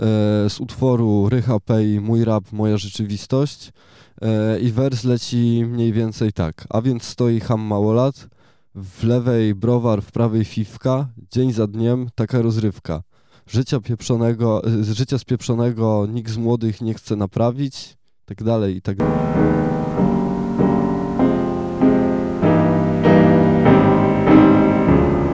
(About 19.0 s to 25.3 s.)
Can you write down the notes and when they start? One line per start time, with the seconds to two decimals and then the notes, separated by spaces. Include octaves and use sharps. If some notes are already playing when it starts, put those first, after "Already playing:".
Already playing: F1 D#2 D#3 G#3 B3
19.35 F1 D#2 D#3 G#3 B3
19.97 F#1 F#2 D3 G3 A#3
20.58 F#1 F#2 D3 G3 A#3
21.19 F2 C3 F3 G#3 C4
21.80 F2 C3 F3 G#3 C4
22.42 G2 E3 G3 A#3 D#4
23.03 G2 E3 G3 A#3 D#4
23.65 A1 G#2 D#3 G3 C4
24.27 A1 G#2 D#3 G3 C4
24.88 E1 D2 C#3 F3